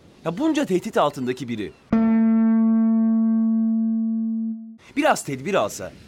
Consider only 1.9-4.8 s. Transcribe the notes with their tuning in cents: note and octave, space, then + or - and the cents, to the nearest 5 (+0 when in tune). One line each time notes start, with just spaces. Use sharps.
A3 +35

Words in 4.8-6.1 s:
biraz tedbir alsa